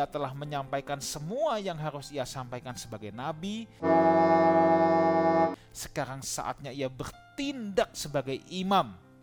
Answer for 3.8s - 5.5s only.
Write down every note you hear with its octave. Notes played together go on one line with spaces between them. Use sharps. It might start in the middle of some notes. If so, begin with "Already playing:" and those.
F#2 E3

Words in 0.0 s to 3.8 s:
telah menyampaikan semua yang harus ia sampaikan sebagai nabi.